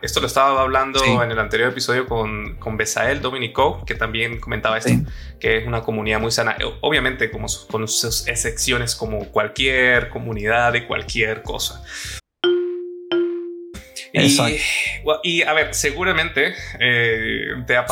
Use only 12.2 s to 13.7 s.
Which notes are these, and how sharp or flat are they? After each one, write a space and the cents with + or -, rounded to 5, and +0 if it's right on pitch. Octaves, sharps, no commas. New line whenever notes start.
F4 +20
F4 -15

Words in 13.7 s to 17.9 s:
Y, y, a ver, seguramente eh, te,